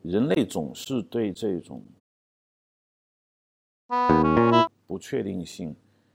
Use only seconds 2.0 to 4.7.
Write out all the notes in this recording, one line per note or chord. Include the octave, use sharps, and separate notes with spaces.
B3
D#2
C#4
A#2
E4